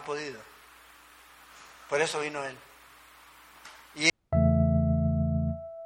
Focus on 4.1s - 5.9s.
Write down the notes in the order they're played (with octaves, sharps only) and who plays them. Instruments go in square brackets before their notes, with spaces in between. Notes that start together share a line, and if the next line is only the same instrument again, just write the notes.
[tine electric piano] E2 C#3 E3 A3 E5